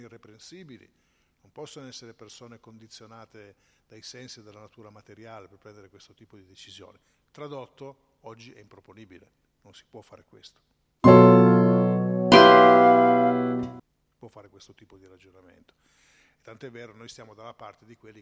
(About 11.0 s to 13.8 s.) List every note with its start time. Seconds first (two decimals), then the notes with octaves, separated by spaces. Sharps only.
11.04 B2 F#3 F4 A4 C#5 C6
12.32 E4 G4 B4 F5 C6